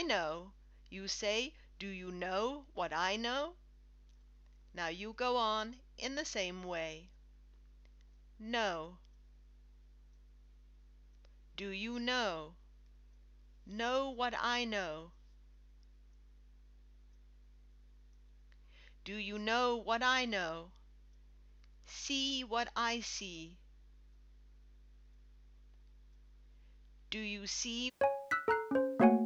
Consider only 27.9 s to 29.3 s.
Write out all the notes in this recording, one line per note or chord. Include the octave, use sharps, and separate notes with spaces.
C#5 G#5
E6 F#6 B6
A4 A#5 F#6 C7
C#4 C5
A3 A#3 F#4 C#5 F#5 G#5